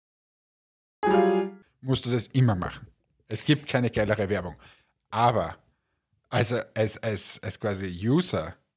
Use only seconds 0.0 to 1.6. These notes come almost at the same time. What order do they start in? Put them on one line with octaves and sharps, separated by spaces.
G#4 F#3 G3 F4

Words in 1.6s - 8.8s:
musst du das immer machen. Es gibt keine geilere Werbung. Aber, also als, als, als quasi User,